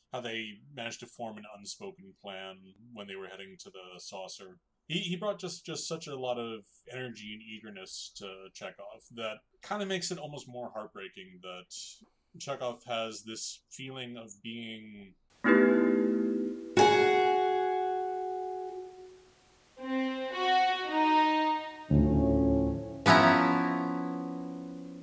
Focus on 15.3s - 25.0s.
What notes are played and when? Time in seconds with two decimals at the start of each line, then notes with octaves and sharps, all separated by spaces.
15.44 A3 B3 D#4 E4 G4 B4
16.77 F#4 G#4 F#5
19.81 C4
20.34 F#4
20.90 D#4
21.91 D2 A2 F3 C#4
23.06 F3 B3 C#4 E4 A#5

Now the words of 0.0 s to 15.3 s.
How they managed to form an unspoken plan when they were heading to the saucer he, he brought just just such a lot of energy and eagerness to Chekhov that kind of makes it almost more heartbreaking that Chekhov has this feeling of being,